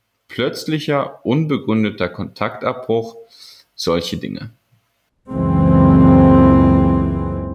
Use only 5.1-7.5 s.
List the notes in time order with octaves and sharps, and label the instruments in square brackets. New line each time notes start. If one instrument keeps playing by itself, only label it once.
[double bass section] F#1 C#2 E3 G#3 C4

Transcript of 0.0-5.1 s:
plötzlicher, unbegründeter Kontaktabbruch, solche Dinge.